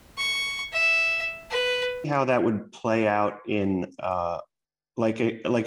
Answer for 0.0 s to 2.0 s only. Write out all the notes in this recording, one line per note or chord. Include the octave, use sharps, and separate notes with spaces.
C#6
E5
B4